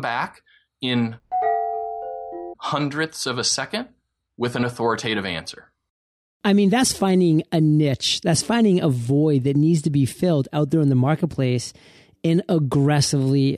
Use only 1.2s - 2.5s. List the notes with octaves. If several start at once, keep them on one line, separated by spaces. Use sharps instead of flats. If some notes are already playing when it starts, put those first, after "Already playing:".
F#5
A4 F5 G5
A4
C5
F4